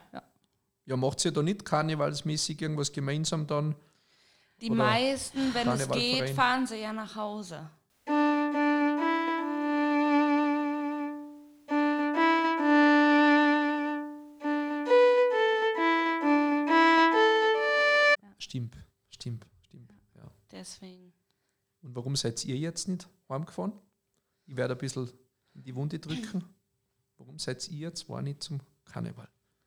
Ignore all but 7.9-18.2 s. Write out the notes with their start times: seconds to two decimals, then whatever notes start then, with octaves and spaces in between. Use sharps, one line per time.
8.08 D4
8.53 D4
8.99 E4
9.44 D4
11.70 D4
12.15 E4
12.61 D4
14.42 D4
14.87 B4
15.33 A4
15.77 E4
16.23 D4
16.69 E4
17.13 A4
17.59 D5